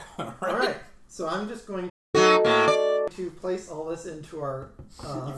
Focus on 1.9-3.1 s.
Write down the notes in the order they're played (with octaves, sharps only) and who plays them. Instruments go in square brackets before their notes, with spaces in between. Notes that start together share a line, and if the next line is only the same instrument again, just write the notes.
[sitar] F#3 D#4 F#4 [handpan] A4
[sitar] A2 A#3
D5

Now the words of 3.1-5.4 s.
to place all this into our. Uh, You're